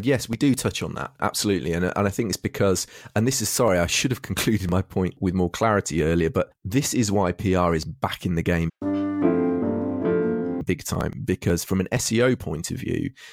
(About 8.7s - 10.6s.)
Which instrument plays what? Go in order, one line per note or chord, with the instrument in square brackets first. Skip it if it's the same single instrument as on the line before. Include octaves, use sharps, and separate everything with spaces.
[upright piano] G2 [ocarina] D4
[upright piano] F3 A3 E4 [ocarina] C4
[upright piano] G2 [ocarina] A#3
[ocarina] C4
[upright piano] F3 A3 E4 [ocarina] D4
[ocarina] A#3
C4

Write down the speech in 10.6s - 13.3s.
big time. Because from an SEO point of view,